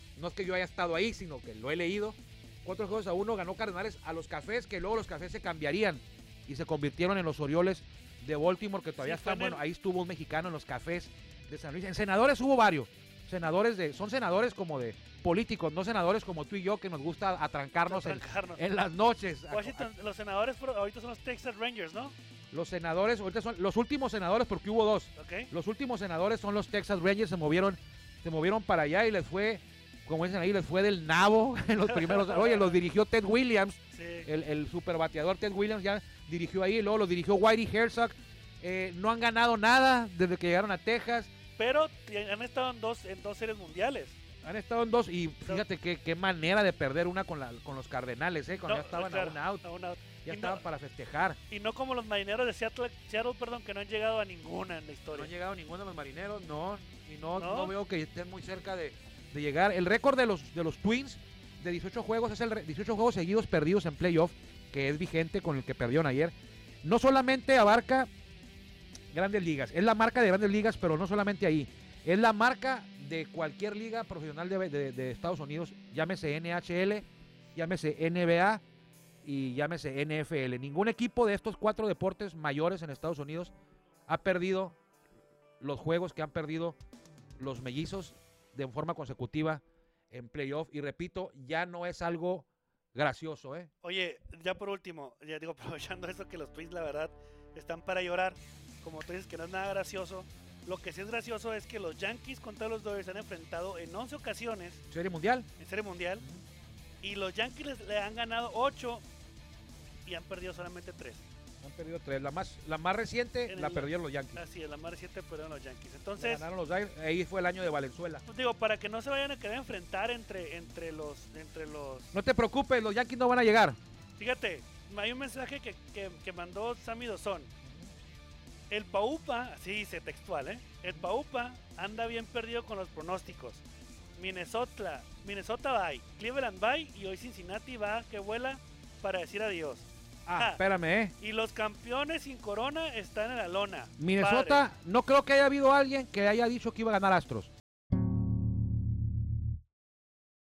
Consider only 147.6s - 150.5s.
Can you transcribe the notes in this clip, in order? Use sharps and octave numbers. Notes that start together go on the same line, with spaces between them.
D#1 A2 F#3 C4